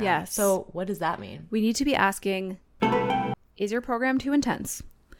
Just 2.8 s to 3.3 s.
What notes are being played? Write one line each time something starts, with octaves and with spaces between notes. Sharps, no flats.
C2 B2 A3 A4
B4
G5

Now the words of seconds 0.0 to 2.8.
Yes. So, what does that mean? We need to be asking